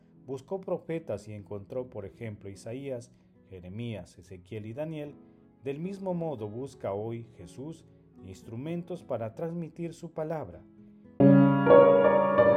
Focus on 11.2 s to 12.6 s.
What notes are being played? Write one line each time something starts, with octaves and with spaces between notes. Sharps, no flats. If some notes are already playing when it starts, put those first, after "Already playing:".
Already playing: C#3 G3 C#4
A#4
C#5
D5
D5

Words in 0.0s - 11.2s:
buscó profetas y encontró, por ejemplo, Isaías, Jeremías, Ezequiel y Daniel, del mismo modo busca hoy Jesús instrumentos para transmitir su palabra,